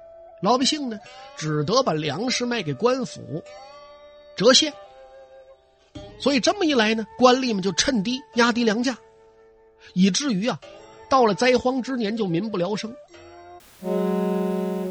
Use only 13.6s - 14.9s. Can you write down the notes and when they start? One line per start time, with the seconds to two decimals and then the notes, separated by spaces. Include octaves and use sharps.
13.82 F#3 G#3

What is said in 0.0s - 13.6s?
老百姓呢只得把粮食卖给官府折现。所以这么一来呢，官吏们就趁低压低粮价，以至于啊，到了灾荒之年就民不聊生。